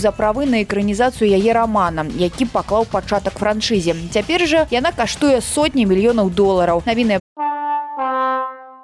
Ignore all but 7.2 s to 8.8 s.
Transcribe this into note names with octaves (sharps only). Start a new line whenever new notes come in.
D4
C4